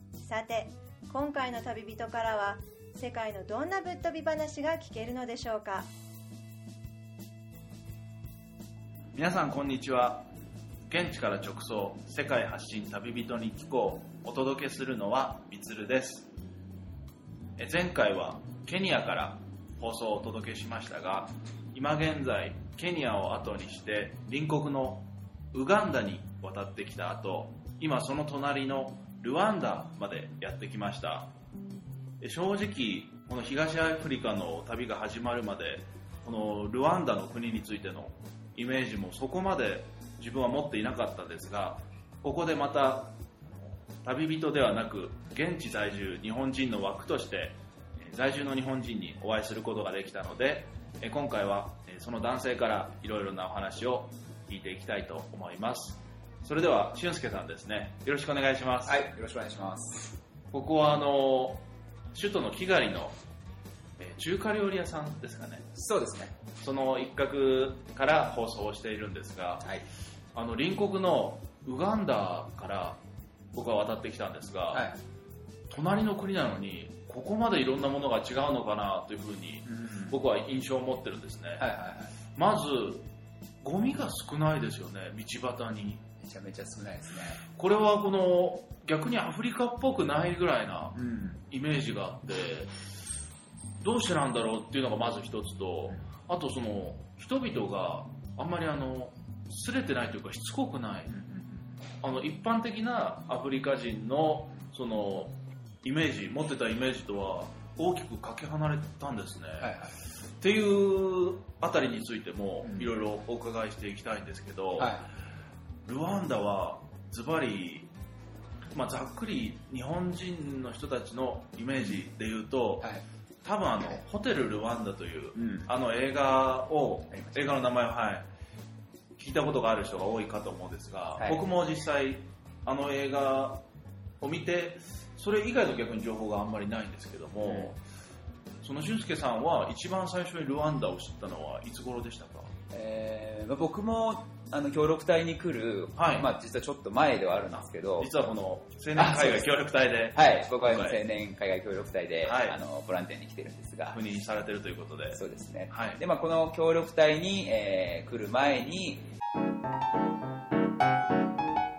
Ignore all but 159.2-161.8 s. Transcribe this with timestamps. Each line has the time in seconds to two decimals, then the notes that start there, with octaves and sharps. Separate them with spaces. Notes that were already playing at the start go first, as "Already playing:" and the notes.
Already playing: G#5 A#5
159.34 D#3 F#3 A3 C#4
159.64 C3 A5
159.73 A#5
159.81 G5 A5
159.93 D#3 F#3 A3 C#4
160.22 C3
160.51 D#3 F#3 A3 C#4
160.80 C3 F#5 G#5
161.10 D#3 F#3 A3 C#4
161.38 D#3 G#5
161.48 A5
161.56 F#5 G#5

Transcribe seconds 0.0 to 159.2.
さて今回の旅人からは世界のどんなぶっ飛び話が聞けるのでしょうか？皆さんこんにちは。現地から直送世界発信旅人に聞こうお届けするのはみつるです。え前回はケニアから放送をお届けしましたが今現在ケニアを後にして隣国のウガンダに渡ってきた後今その隣のルワンダまでやってきました。正直この東アフリカの旅が始まるまでこのルワンダの国についてのイメージもそこまで自分は持っていなかったですがここでまた旅人ではなく現地在住日本人の枠として在住の日本人にお会いすることができたので今回はその男性からいろいろなお話を聞いていきたいと思いますそれでは俊介さんですねよろしくお願いします、はい、よろしくお願いします。ここはあの首都のキガリのえー中華料理屋さんですかねそうですね。その一角から放送をしているんですが、はい。あの隣国のウガンダから僕は渡ってきたんですが、はい。隣の国なのにここまでいろんなものが違うのかなというふうに僕は印象を持ってるんですね、はいはいはい。まずゴミが少ないですよね道端にめちゃめちゃ少ないですね。これはこの逆にアフリカっぽくないぐらいなうん。イメージがあってどうしてなんだろうっていうのがまず一つとあとその人々があんまりあのすれてないというかしつこくないあの一般的なアフリカ人のそのイメージ持ってたイメージとは大きくかけ離れたんですね、はいはい。っていうあたりについてもうんいろいろお伺いしていきたいんですけど、はルワンダはズバリ、まあ、ざっくり日本人の人たちのイメージで言うと、い。はい。多分あのホテルルワンダという、うんあの映画を映画の名前をはい聞いたことがある人が多いかと思うんですが、はい僕も実際あの映画を見てそれ以外の逆に情報があんまりないんですけども、その俊介さんは一番最初にルワンダを知ったのはいつ頃でしたか？えーまあ、僕も、あの、協力隊に来る、はい。まあ、実はちょっと前ではあるんですけど、実はこの青年海外協力隊で。はい、僕は青年海外協力隊で、はい。あの、ボランティアに来てるんですが。赴、任されてるということで。そうですね。はい。で、まあ、この協力隊に、えー来る前に、